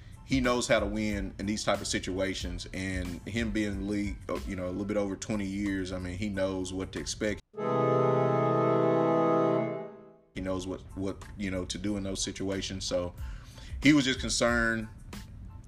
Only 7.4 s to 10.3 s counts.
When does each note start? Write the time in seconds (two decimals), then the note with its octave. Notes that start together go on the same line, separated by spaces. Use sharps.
7.56 C3 E3 G#3 A3 G#4 A4